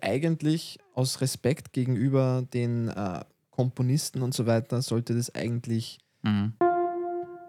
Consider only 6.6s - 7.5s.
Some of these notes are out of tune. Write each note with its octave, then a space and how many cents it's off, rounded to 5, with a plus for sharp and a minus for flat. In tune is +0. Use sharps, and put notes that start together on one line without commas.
F4 +5 F5 +0